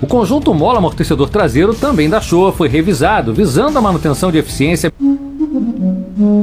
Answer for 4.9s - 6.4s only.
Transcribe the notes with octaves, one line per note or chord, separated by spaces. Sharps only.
C#4
D#4
C4
G#3
A#3
F#3
G#3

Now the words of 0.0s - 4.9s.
O conjunto mola amortecedor traseiro também da Showa foi revisado, visando a manutenção de eficiência